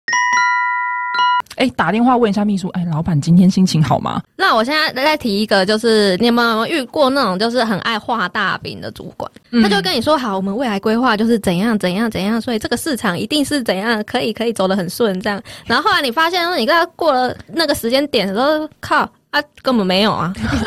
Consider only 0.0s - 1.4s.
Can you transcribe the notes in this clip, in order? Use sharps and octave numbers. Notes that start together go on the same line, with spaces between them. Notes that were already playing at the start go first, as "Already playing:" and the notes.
A#6
B5 B6
B5 F6 B6
B5 F6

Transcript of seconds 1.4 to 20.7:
哎，打电话问一下秘书，哎，老板今天心情好吗？那我现在再提一个，就是你有没有遇过那种就是很爱画大饼的主管？他就跟你说好，我们未来规划就是怎样怎样怎样，所以这个市场一定是怎样可以可以走得很顺这样。然后后来你发现说，你跟他过了那个时间点的时候，靠。啊，根本没有啊，